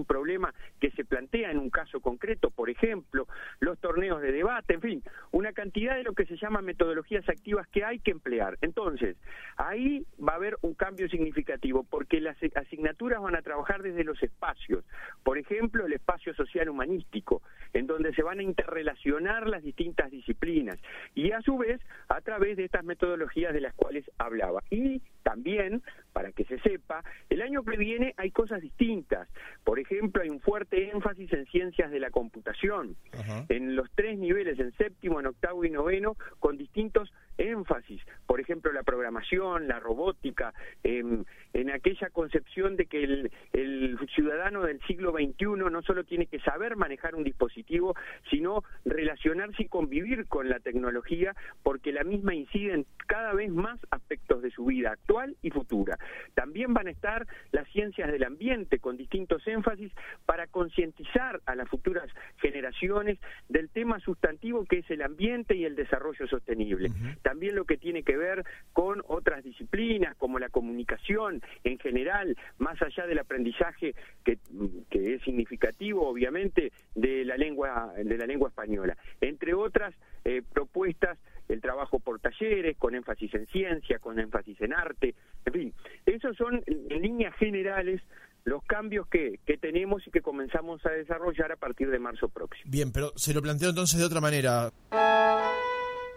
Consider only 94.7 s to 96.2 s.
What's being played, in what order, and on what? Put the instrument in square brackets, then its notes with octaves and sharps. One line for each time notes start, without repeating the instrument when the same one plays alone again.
[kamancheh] A3 G#5
B4